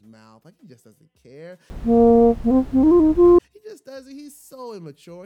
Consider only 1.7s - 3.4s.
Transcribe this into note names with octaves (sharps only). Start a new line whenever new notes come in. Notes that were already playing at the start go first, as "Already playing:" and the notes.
A#3
A#3
C4
C4
D#4
F4
D#4
F4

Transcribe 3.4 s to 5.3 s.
He just doesn't. He's so immature.